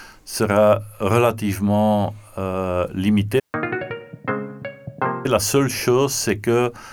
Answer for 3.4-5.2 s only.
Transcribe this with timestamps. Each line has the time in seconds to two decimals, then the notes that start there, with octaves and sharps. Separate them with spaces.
3.54 D#3 A#3 D#4
3.63 F4
3.72 F#4
3.81 C#5
3.91 A#4
4.28 C#3 G#3 C4 C5
4.65 C#5
5.02 C3 F3 A#3 C5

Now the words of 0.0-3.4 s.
sera relativement euh, limité.